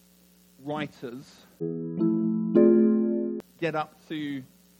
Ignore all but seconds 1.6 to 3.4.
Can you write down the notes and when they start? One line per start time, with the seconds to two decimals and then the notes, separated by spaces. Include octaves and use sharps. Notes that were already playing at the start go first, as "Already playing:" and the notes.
Already playing: E3 B3 E4 G#4
1.97 F3 A3 E4
2.55 A3 C4 F4 G#4 D5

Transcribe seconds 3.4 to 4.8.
get up to